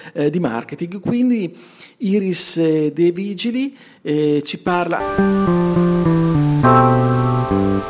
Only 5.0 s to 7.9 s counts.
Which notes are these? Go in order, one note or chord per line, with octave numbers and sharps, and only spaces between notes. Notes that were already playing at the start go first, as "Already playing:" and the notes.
Already playing: D4 G4 D5
G3
F3
F3
E3
D3
B2 A3 C4 G4
G2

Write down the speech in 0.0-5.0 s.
eh, di marketing. Quindi Iris eh, De Vigili eh, ci parla,